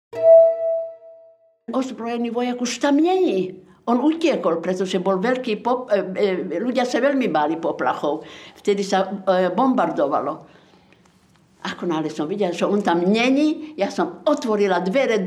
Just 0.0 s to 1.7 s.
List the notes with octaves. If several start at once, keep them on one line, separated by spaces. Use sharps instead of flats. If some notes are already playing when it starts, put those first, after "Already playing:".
A#4 E5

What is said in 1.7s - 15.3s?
ozbrojený vojak už tam není. On utiekol, pretože bol veľký... Pop- e, e, ľudia sa veľmi báli poplachov. Vtedy sa bombardovalo. Ako náhle som videla, že on tam není, ja som otvorila dvere